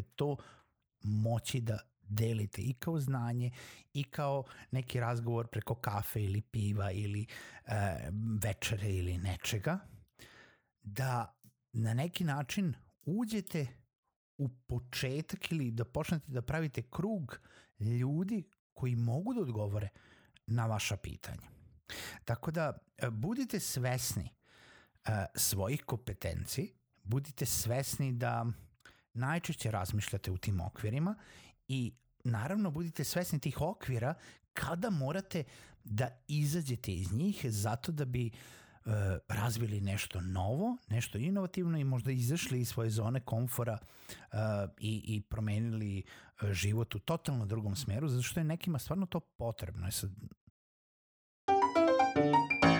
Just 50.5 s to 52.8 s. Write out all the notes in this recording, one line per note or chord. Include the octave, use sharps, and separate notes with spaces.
G4
B5
E4
C5
G5
D3
A#5
D7
A1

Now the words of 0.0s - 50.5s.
to moći da delite i kao znanje i kao neki razgovor preko kafe ili piva ili e, večere ili nečega, da na neki način uđete u početak ili da počnete da pravite krug ljudi koji mogu da odgovore na vaša pitanja. Tako da e, budite svesni e, svojih kompetenciji, budite svesni da najčešće razmišljate u tim okvirima i naravno budite svesni tih okvira kada morate da izađete iz njih zato da bi razvili nešto novo, nešto inovativno i možda izašli iz svoje zone komfora uh, i, i promenili život u totalno drugom smeru, zato što je nekima stvarno to potrebno. Sad,